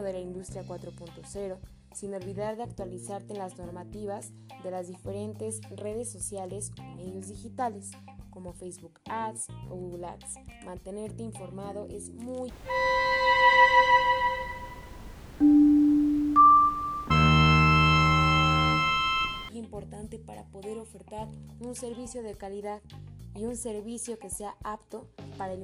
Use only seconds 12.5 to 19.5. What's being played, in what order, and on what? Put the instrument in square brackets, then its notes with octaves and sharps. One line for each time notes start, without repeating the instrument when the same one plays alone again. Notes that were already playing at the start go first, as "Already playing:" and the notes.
[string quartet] C5 B5
[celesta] D4
D6
[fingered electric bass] D#2 [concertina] C6 E6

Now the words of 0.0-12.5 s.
de la industria 4.0, sin olvidar de actualizarte en las normativas de las diferentes redes sociales o medios digitales, como Facebook Ads o Google Ads. Mantenerte informado es muy